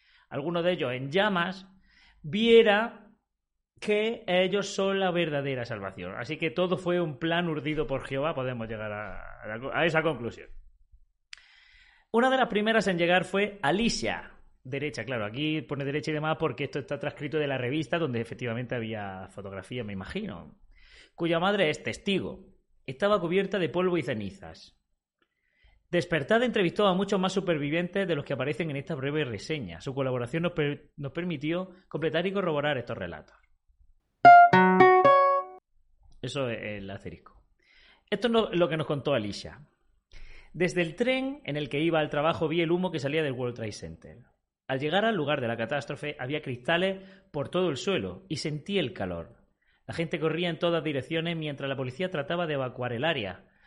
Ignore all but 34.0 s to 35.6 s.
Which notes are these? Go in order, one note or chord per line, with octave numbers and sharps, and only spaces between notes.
F5
F#3
F#4
C#5